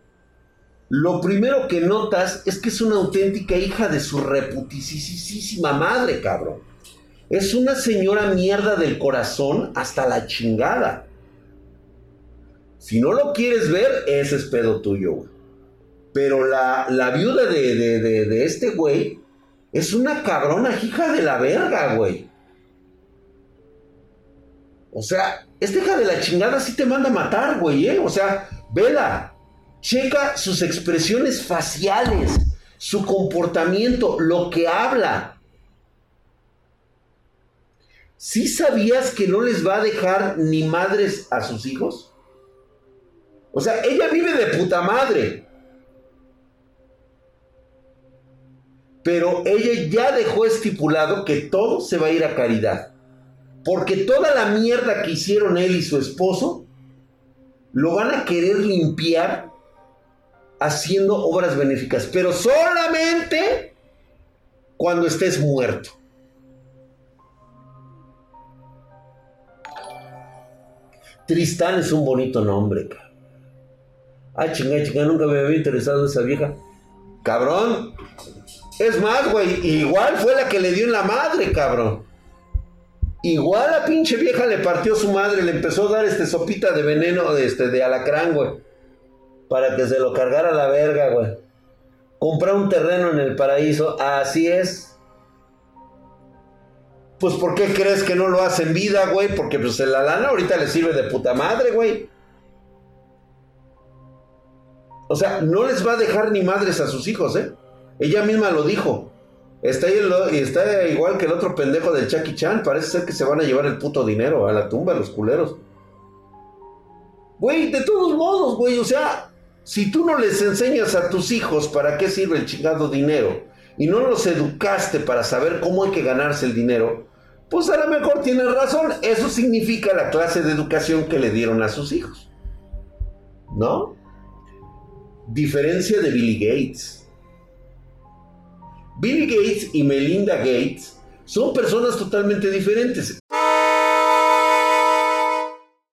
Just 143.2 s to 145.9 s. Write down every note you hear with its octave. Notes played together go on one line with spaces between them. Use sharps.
D#4 A4 B4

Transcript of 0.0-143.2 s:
lo primero que notas es que es una auténtica hija de su reputisísima madre, cabrón. Es una señora mierda del corazón hasta la chingada. Si no lo quieres ver, ese es pedo tuyo, güey. Pero la, viuda de, de, este güey es una cabrona hija de la verga, güey. O sea, esta hija de la chingada sí te manda a matar, güey, ¿eh? O sea, vela. Checa sus expresiones faciales, su comportamiento, lo que habla. ¿Sí sabías que no les va a dejar ni madres a sus hijos? O sea, ella vive de puta madre. Pero ella ya dejó estipulado que todo se va a ir a caridad. Porque toda la mierda que hicieron él y su esposo, lo van a querer limpiar haciendo obras benéficas. Pero solamente cuando estés muerto. Tristán es un bonito nombre, cabrón. Ay, chinga, chinga, nunca me había interesado esa vieja. Cabrón. Es más, güey, igual fue la que le dio en la madre, cabrón. Igual la pinche vieja le partió su madre, le empezó a dar este sopita de veneno de, este, de alacrán, güey. Para que se lo cargara la verga, güey. Comprar un terreno en el paraíso, así es. Pues ¿por qué crees que no lo hace en vida, güey? Porque pues la lana ahorita le sirve de puta madre, güey. O sea, no les va a dejar ni madres a sus hijos, ¿eh? Ella misma lo dijo. Está, ahí está igual que el otro pendejo del Chucky Chan. Parece ser que se van a llevar el puto dinero a la tumba, los culeros. Güey, de todos modos, güey, o sea, si tú no les enseñas a tus hijos para qué sirve el chingado dinero y no los educaste para saber cómo hay que ganarse el dinero, pues a lo mejor tienes razón. Eso significa la clase de educación que le dieron a sus hijos. ¿No? Diferencia de Billy Gates. Billy Gates y Melinda Gates son personas totalmente diferentes.